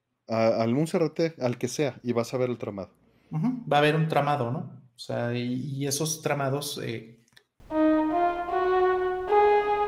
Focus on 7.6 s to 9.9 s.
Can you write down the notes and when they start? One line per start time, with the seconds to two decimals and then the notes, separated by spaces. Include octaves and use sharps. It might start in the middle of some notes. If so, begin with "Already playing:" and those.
7.72 D#4
8.11 F4
8.50 F#4
9.28 G#4